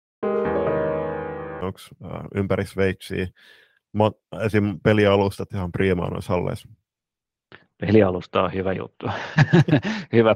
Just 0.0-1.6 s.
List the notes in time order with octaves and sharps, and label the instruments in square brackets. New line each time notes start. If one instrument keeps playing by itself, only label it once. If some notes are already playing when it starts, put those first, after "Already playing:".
[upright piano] G#3 [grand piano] G4 A#4
[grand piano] G4 A#4
[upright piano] E2
[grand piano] A#4 C#5
[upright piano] D#3 [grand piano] B4 D#5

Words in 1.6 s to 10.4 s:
onko ympäri Sveitsiä esim. pelialustat ihan priimaa noissa halleissa? Pelialusta on hyvä juttu. hyvä